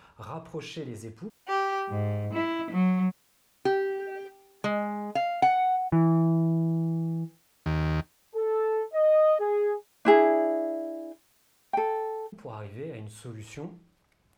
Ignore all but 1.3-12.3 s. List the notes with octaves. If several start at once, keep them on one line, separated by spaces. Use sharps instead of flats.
G4
G#2
E4
F#3
G4
G#3
F5
F#5
E3
D#2
A4
D#5
G#4
D4 E4 G#4
A4 G5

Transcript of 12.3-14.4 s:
pour arriver à une solution,